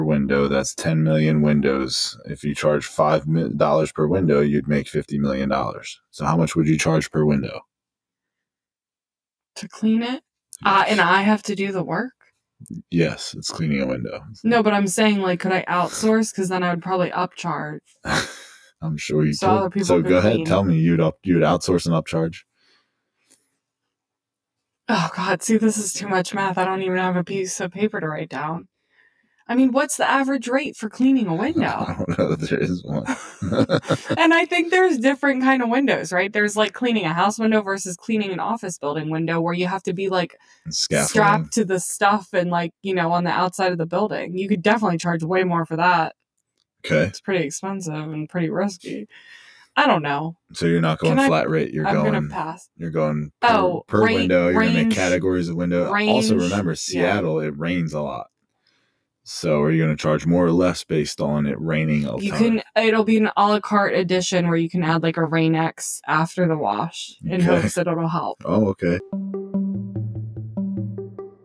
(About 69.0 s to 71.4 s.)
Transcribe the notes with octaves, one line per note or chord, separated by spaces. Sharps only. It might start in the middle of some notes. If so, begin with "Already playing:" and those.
Already playing: G4
G3
G4
G3
A2
A2
A2
A2
G3
A2
G4
G4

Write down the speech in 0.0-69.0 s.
window. That's 10 million windows. If you charge $5 per window, you'd make $50 million. So, how much would you charge per window? To clean it? Uh, and I have to do the work? Yes, it's cleaning a window. No, but I'm saying, like, could I outsource? Because then I would probably upcharge. I'm sure you So other could. people So go ahead, clean. tell me you'd up you'd outsource and upcharge. Oh, God. See, this is too much math. I don't even have a piece of paper to write down. I mean, what's the average rate for cleaning a window? I don't know that there is one. and I think there's different kind of windows, right? There's like cleaning a house window versus cleaning an office building window where you have to be like Scaffolding. strapped to the stuff and like, you know, on the outside of the building. You could definitely charge way more for that. Okay, It's pretty expensive and pretty risky. I don't know. so you're not going Can I- flat rate. You're I'm going. pass. You're going per, Oh, per rain- window. You're gonna make categories of window. also, remember Seattle. It rains a lot. So, are you going to charge more or less based on it raining a You ton? can it'll be an a la carte edition where you can add like a Rain X after the wash in Okay. hopes that it'll help. Oh, okay.